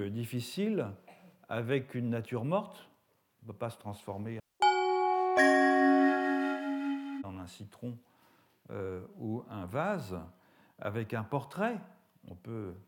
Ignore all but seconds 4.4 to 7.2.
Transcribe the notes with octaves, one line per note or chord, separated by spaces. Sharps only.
F#4 G#5
C#4 D#5 G#6 A#6